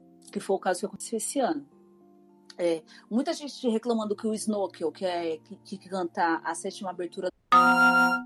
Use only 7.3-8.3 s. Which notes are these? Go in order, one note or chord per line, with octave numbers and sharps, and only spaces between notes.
F3 B3 F#5 A#5 D#6 F6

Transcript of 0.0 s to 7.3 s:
Que foi o caso que aconteceu esse ano. É, muita gente reclamando que o Snorkel, que é que, que canta a sétima abertura